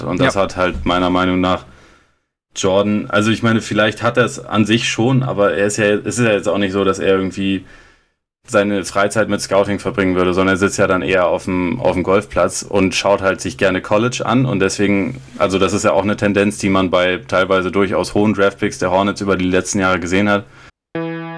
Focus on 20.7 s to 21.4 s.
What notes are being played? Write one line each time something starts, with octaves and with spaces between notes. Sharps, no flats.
E3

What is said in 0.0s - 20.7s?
Und das ja. hat halt meiner Meinung nach Jordan, also ich meine, vielleicht hat er es an sich schon, aber er ist ja, es ist ja jetzt auch nicht so, dass er irgendwie seine Freizeit mit Scouting verbringen würde, sondern er sitzt ja dann eher auf dem, auf dem Golfplatz und schaut halt sich gerne College an und deswegen, also das ist ja auch eine Tendenz, die man bei teilweise durchaus hohen Draftpicks der Hornets über die letzten Jahre gesehen hat.